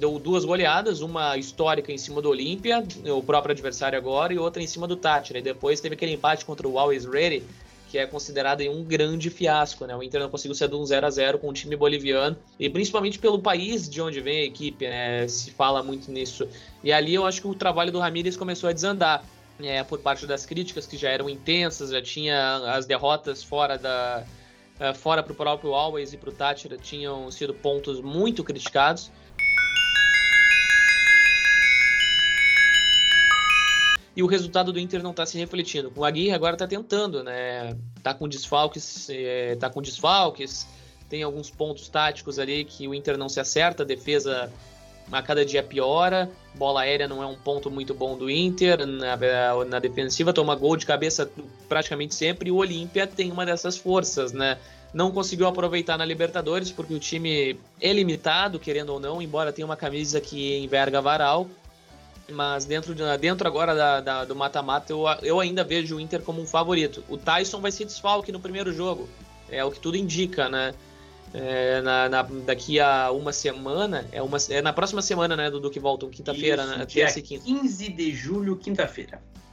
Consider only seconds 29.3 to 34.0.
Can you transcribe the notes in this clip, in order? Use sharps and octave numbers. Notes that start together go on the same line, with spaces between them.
C#7
F#6
F7
G#6
C7
G#6
D#7
G#6
C7
G#6
D#7
G#6
C#7
G#6
F#7
G#6
C#7
G#6
F#7
F#7
G#6
D#6
D#7
F#7